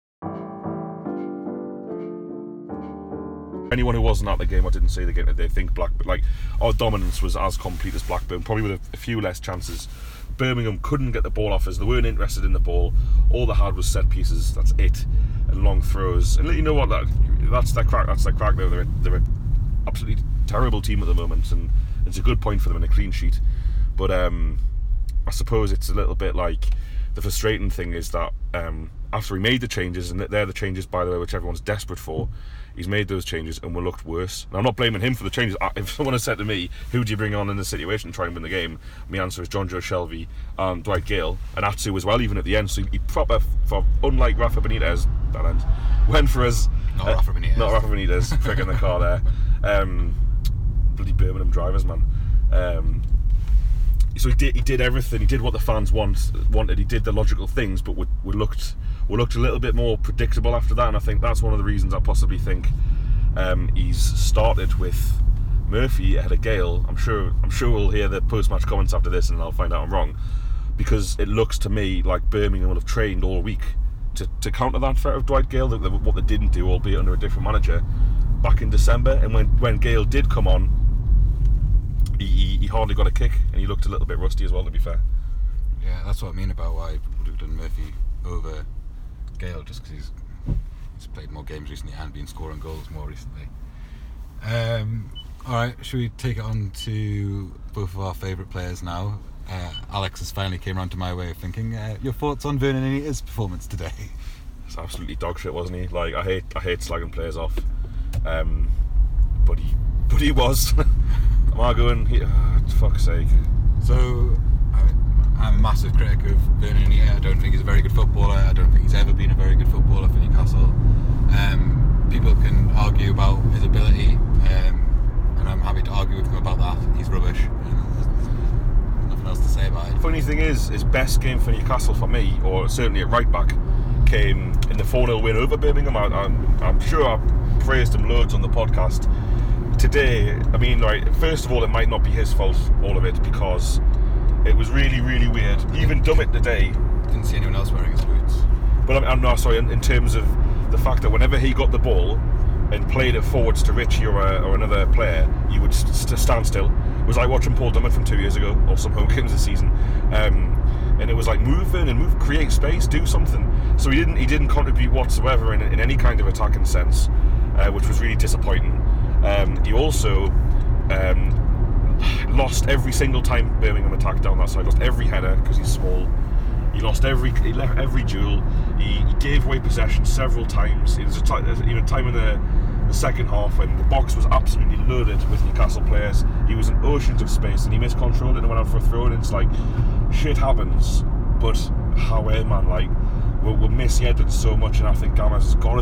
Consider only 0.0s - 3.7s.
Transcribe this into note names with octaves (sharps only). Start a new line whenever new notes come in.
A1 A2 E3 G3
A1 A2 E3 G3
D3 G3 B3 D4 F4
D3 G3 B3 D4 F4
D3 F3 A3
D3 F3 A3
D#2 D3 G3
D#2 D3 G3
D3 F#3